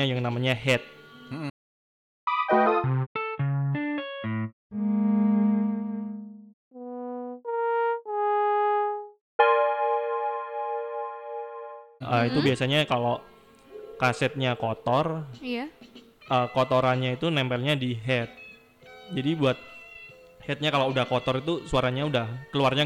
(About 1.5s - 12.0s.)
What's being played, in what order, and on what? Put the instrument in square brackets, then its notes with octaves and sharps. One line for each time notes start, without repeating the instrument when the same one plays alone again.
[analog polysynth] B5 D6 D#6
A3 F#4 B4 D#5 G5
F4 A4 D#6
C3
[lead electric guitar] A4
C#3
D4
C#5
A2
[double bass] G#3 A#3
[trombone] B3
A#4
G#4
[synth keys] A#4 D5 G#5 C6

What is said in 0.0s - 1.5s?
yang namanya head Mm-mm.